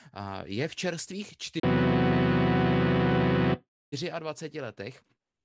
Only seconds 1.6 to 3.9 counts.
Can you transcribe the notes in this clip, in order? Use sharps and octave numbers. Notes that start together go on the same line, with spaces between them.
E2 C3 F#3 B3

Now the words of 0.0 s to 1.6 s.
A je v čerstvých